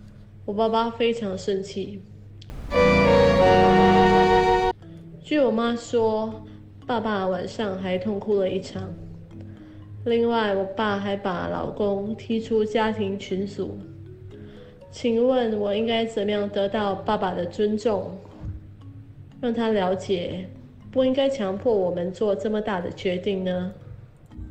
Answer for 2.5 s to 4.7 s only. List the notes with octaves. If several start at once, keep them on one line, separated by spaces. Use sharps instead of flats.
E2 C#3 E3 G3 A#3 B4 D5
A#4 C#5
G2 E3 G3 A#3 F#4 A#4